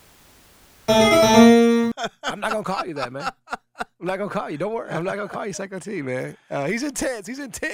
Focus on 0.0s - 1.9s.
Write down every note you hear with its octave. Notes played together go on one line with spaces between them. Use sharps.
A3
G#4
E4
A3
A#3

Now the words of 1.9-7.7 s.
I'm not gonna call you that, man. I'm not gonna call you. Don't worry. I'm not gonna call you Psycho T, man. Uh, he's intense. He's intense.